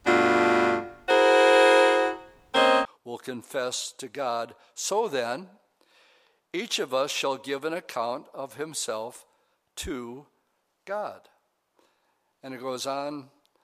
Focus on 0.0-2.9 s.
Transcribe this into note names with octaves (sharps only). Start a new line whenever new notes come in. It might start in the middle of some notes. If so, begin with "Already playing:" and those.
G2 B2 A3 D4 F4
E4 F#4 G#4 A#4 C5
A#3 C4 C#4 A#4 C5 D#5